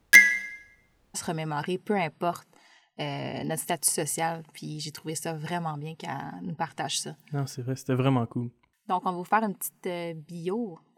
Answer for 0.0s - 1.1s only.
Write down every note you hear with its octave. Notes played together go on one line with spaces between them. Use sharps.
G#6 B6 C7